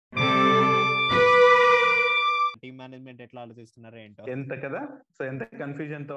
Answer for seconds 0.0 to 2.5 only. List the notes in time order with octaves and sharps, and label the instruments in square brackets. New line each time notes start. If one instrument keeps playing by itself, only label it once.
[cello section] C3 G3 A4 [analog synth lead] D6
[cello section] B4